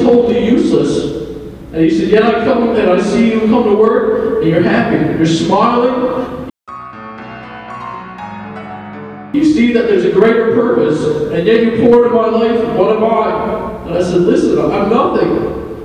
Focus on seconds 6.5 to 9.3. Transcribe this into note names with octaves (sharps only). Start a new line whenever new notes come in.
B1 C#6 D#6
A2
B1
B3
B1 C#6
A#5 C6
F#3
G#1 G#5 A#5
D3
E5 F#5
G#1
D3